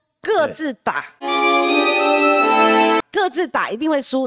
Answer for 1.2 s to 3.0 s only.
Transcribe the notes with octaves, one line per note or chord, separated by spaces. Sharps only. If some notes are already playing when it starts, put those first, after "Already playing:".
Already playing: C#4 F4 G#4
D6
D4 G4 D#6
E6
A3 C4 E4 A4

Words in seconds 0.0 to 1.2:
各自打。